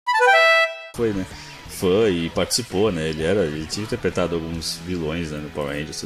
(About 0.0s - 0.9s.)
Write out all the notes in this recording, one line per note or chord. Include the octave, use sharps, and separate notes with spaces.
B5
A5
B4
G5
E5